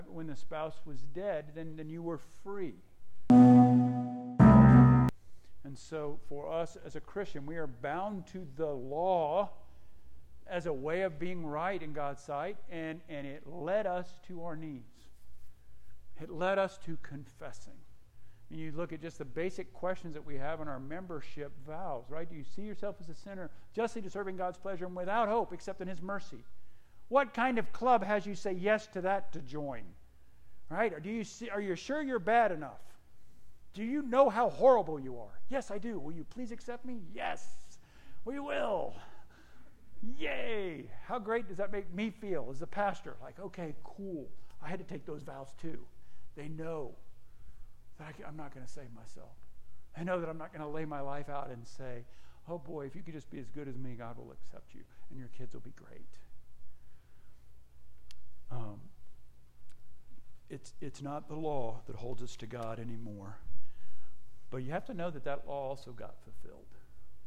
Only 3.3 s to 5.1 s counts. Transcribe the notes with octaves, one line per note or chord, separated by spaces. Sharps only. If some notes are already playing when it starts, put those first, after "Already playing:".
Already playing: B2 B3
C2 C3 A3
B3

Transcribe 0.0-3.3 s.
But when the spouse was dead, then, then you were free.